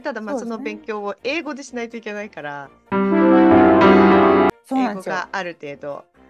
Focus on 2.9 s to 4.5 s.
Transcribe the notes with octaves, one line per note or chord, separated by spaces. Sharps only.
G3
D4 E4
C4
E4 F#4
F#2 F4 G4
G3 F#4 G#4
G3